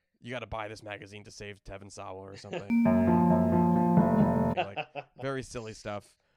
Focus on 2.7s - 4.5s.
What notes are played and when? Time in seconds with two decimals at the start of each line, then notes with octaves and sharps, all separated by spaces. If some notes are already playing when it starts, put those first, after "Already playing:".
Already playing: A#3
2.85 F#2
3.07 F3
3.30 F#2
3.52 F3
3.75 F3
3.97 F1
4.20 F1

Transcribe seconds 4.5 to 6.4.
like, very silly stuff.